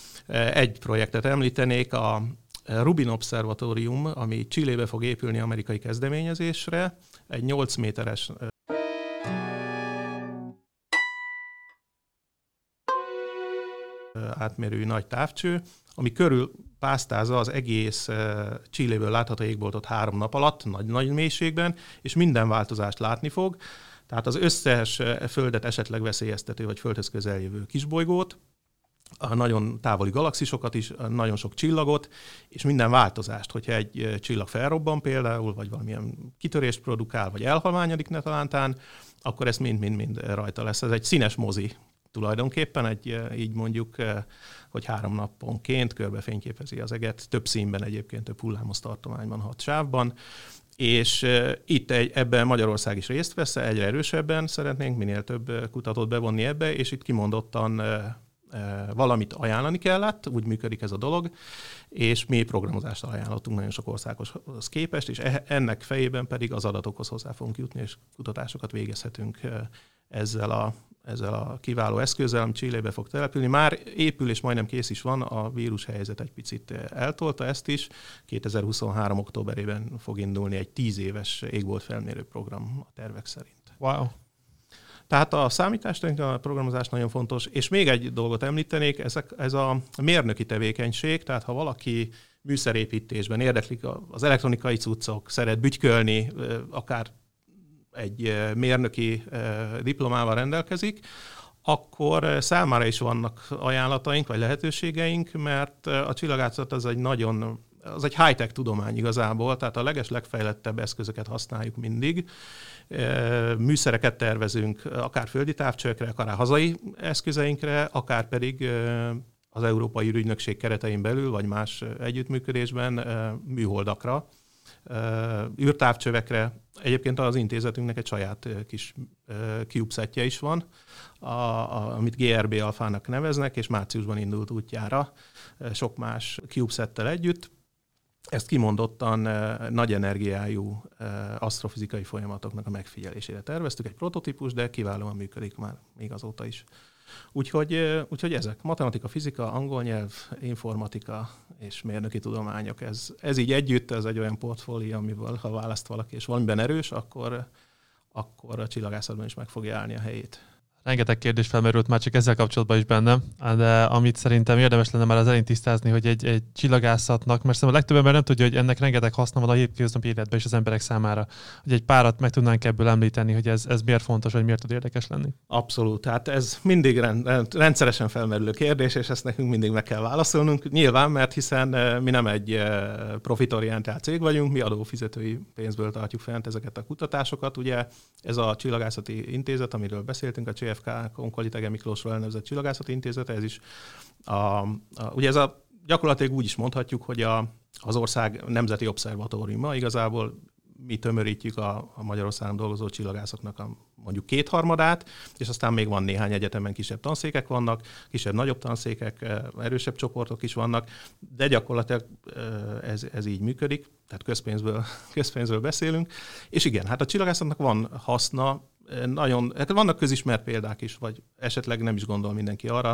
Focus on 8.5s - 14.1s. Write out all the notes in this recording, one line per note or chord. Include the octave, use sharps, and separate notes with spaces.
D#4 E4 A#4 D#5
B2 F#3 G4 G#4 D5 G#5
B5
F#4 B4 C5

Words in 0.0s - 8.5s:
Egy projektet említenék, a Rubin Observatórium, ami Csillébe fog épülni amerikai kezdeményezésre, egy 8 méteres